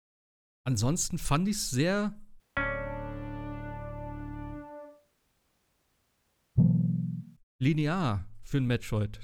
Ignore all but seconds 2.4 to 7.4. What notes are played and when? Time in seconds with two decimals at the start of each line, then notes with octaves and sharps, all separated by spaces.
2.57 D1 C#4 D4
6.57 B2 E3 F#3 A#3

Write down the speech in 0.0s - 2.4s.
ansonsten fand ich es sehr